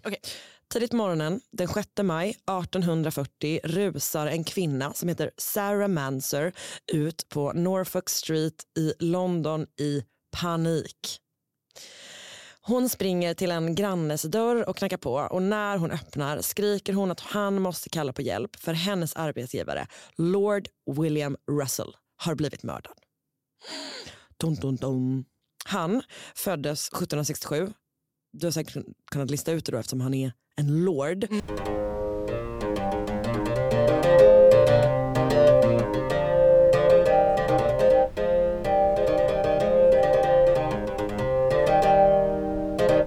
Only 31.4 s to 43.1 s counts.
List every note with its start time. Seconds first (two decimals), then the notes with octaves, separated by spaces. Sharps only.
31.48 G#2
31.57 G2
31.65 G#2
32.28 A#2
32.61 G#2
32.76 G2
32.92 G#2
33.07 G#2
33.24 A#2
33.34 G#2
33.46 A#2
33.56 C3
33.71 A#2 D3
33.87 C3 D#3
34.03 D3 F3
34.19 F3 G#3
34.51 A#2 D3
34.67 A#2 D3
34.83 C3
35.15 C3 D#3
35.30 A#2 D3
35.47 C3
35.62 A#2
35.79 G#2
35.94 C3
36.10 D3 F3
36.73 D3 F3
36.90 F3 G#3
37.06 D#3 G3
37.37 D3 F3
37.48 C3 D#3
37.58 A#2 D3
37.69 C3
37.79 F3 G#3
37.90 D#3 G3
38.17 F3 G#3
38.64 D#3 G3
38.96 F3 G#3
39.07 D#3 G3
39.18 D3 F3
39.28 D#3 G3
39.44 D#3 G3
39.60 F3 G#3
39.92 D#3 G3
40.03 D3 F3
40.13 D#3 G3
40.23 D3 F3
40.47 F3
40.55 C3 D#3
40.71 G#2
40.87 G2
40.98 G#2
41.09 G#2
41.18 C3
41.50 D3 F3
41.66 D#3 G3
41.82 D#3 G3
42.79 F3 G#3
42.89 D#3 G3